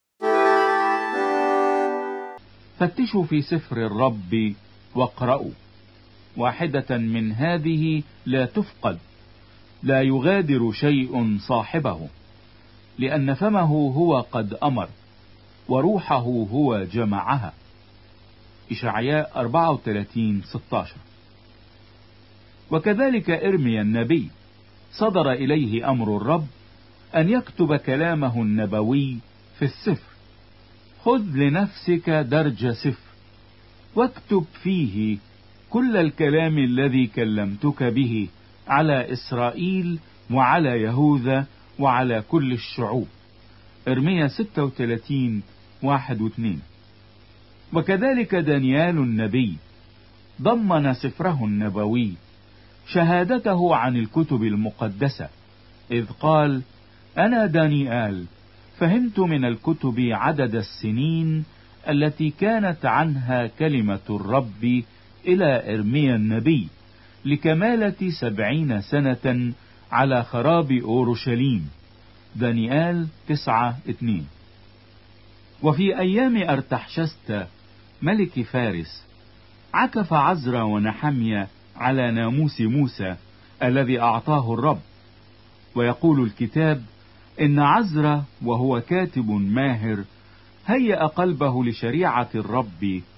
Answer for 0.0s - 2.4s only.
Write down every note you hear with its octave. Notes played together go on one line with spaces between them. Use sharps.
A3 E4 G4 A4
B4
A5
B5
A5
B3 D4 G4